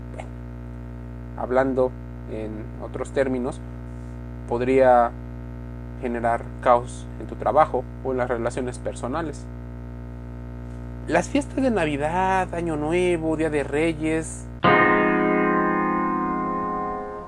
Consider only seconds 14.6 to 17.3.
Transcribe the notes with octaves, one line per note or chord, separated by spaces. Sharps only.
F3 G#3 B3 C4 D#4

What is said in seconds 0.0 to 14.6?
Bueno, hablando en otros términos, podría generar caos en tu trabajo o en las relaciones personales. Las fiestas de Navidad, Año Nuevo, Día de Reyes